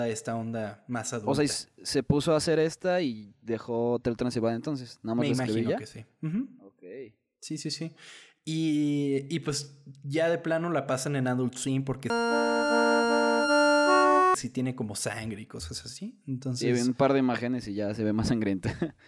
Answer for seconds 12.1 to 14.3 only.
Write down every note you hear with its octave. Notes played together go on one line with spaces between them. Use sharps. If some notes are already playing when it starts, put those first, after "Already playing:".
Already playing: A#3 F6
D4
A#3
D4
D4
F#4